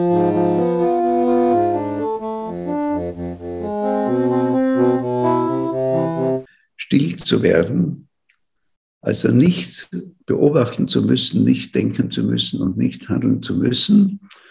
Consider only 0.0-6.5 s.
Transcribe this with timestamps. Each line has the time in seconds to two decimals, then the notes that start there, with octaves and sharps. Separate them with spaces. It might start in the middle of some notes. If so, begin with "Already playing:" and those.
Already playing: F3
0.10 G#2
0.33 F3
0.56 B3
0.80 F4
1.03 B3
1.26 F4
1.50 G#2
1.73 D4
1.97 A3
2.20 A3
2.43 F2
2.67 D4
2.90 F2
3.13 F2
3.37 F2
3.60 G#3
3.83 C4
4.06 B2
4.30 C4
4.53 C4
4.76 B2
4.99 B2
5.23 E4
5.46 C3
5.69 C3
5.92 E3
6.16 C3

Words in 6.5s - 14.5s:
still zu werden, also nicht beobachten zu müssen, nicht denken zu müssen und nicht handeln zu müssen.